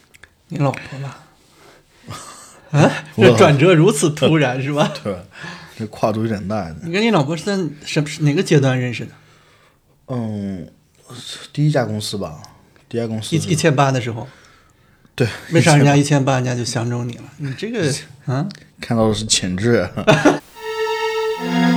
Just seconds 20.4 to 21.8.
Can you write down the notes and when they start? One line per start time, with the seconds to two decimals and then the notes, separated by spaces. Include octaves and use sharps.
20.51 A4 A#5
21.35 F3 B3 F5 A#5 G#6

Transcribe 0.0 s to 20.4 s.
你老婆吧。啊，这转折如此突然是吧？对吧？这跨度有点大。你跟你老婆是在什哪个阶段认识的？嗯，第一家公司吧，第一家公司一一千八的时候，对，为啥人家一千八人家就相中你了？你这个啊，看到的是潜质，